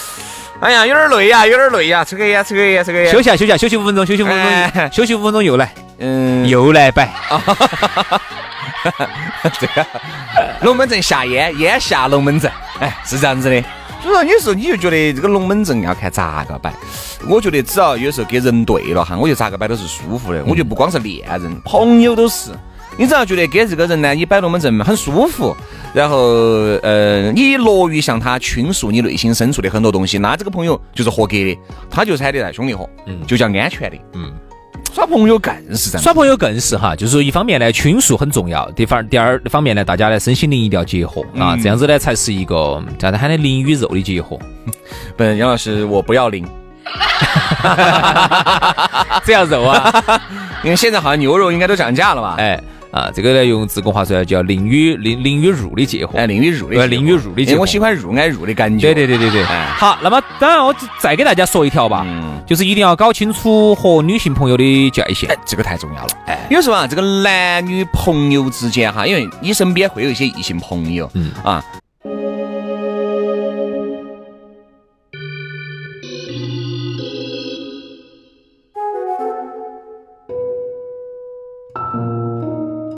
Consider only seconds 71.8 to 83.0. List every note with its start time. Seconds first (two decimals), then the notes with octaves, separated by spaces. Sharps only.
72.05 G#3 C#4 G#4 D#5
75.13 D3 G4
76.03 B3 F4 F#4 B4 C5
76.29 B2 C#4 D4 F4
76.98 C4 C#4 E4 G#4 B4 C5
78.76 G#4 G#5
78.93 F#4 B4
79.07 F#5
79.19 C4 A4
80.29 B4
81.76 E6
81.94 A#2
82.42 D#4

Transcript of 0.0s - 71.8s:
哎呀，有点累呀，有点累呀，抽根烟，抽根烟，抽根烟。休息下，休息下，休息五分钟，休息五分钟，哎休息五分钟又来，嗯，又来摆。这个龙门阵下烟，烟下龙门阵，哎，是这样子的。所以说，有时候你就觉得这个龙门阵要看咋个摆。我觉得只要有时候给人对了哈，我觉得咋个摆都是舒服的。我觉得不光是恋人，朋友都是。你只要觉得跟这个人呢，你摆龙门阵很舒服，然后呃，你乐于向他倾诉你内心深处的很多东西，那这个朋友就是合格的，他就是喊得来兄弟伙，嗯就叫安全的。嗯，耍朋友更是这样。耍朋友更是哈，就是说一方面呢，倾诉很重要；第方第二方面呢，大家呢身心灵一定要结合啊，嗯这样子呢才是一个叫他喊的灵与肉的结合。不，杨老师，我不要灵。只要肉啊，因为现在好像牛肉应该都涨价了吧？哎啊，这个呢用自贡话说叫淋雨淋淋雨入的结合。哎，淋雨入的淋浴乳的结合我喜欢入挨入的感觉。对对对对对。哎好，那么当然我再给大家说一条吧，嗯就是一定要搞清楚和女性朋友的界限哎。，这个太重要了。哎，有时候啊，这个男女朋友之间哈，因为你身边会有一些异性朋友，嗯啊，